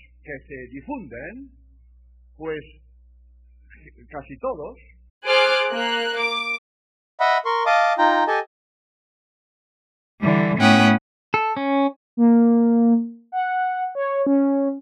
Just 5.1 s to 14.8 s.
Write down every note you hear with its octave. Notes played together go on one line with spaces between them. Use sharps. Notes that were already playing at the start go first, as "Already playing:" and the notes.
G#4 C5 D6 F6 F#6 A6
A#3 F#6
D6
D#5 E5 F#5 B5
A#4 C6 C#6
D#5 F5 A5 D6 D#6
D#4 F4 G5 A#5
G4 A4 D#5 G#5 A5
D3 E3 G3
A2 B3 C#4 F#5 G5 D#6
A4
C#4
A#3
F#5
C#5
C#4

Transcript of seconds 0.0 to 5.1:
que se difunden, pues casi todos,